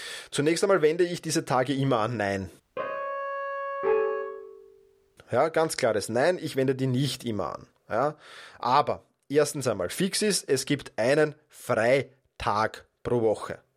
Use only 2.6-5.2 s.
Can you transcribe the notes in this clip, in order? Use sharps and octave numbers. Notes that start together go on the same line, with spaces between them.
C5 C#5 D#5
G4 A4 G#5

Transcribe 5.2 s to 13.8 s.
Ja, ganz klares Nein, ich wende die nicht immer an. Ja, aber erstens einmal fix ist, es gibt einen Freitag pro Woche.